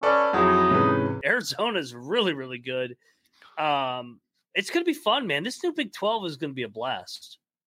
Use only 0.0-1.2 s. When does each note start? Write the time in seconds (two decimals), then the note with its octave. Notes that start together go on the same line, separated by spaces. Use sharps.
0.03 C#4 A4 B4 D5
0.33 F2 F#3 D#4 E4 G#4 F#5
0.71 G#2 C3 E3 C#4 B4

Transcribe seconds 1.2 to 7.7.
Arizona's really, really good. Um, it's going to be fun, man. This new Big Twelve is going to be a blast.